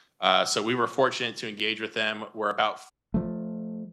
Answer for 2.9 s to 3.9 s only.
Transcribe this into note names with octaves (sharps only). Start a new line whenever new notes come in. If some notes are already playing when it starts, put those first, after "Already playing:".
F3 A3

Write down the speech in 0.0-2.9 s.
Uh, so we were fortunate to engage with them. We're about